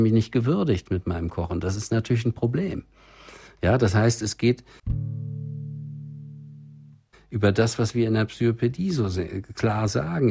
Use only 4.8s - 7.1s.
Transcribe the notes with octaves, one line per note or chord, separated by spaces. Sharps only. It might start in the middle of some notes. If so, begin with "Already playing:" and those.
A2 D3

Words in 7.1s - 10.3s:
über das, was wir in der Psychopädie so klar sagen.